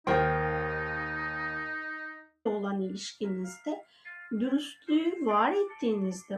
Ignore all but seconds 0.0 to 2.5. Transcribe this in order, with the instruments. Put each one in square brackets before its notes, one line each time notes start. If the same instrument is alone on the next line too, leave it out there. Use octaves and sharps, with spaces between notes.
[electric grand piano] D#2 C6 [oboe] D#4 [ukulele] A#4 C5 G5